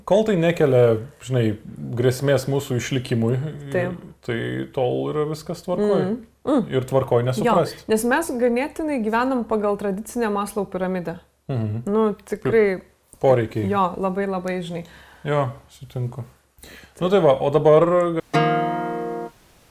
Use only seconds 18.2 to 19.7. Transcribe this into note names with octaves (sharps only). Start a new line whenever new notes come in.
D#3 F3 A#3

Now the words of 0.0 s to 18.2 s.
Kol tai nekelia, žinai, grėsmės mūsų išlikimui, Taip. tai tol yra viskas tvarkoj. Mm. Mm. Ir tvarkoj Jo, nesuprasti. nes mes ganėtinai gyvenam pagal tradicinę Maslau piramidę. Mhm. Nu, tikrai. Poreikiai. Jo, labai labai, žinai. Jo, sutinku. Nu tai va, o dabar